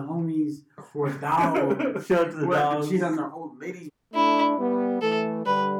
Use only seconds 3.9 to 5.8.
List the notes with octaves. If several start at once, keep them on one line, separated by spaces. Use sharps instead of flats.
A3 D4 E4
G3 B3
E3 A3 A4
D3 G3 B4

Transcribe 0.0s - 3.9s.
homies for are dogs. Shout out to the Well, dogs. She's on their old ladies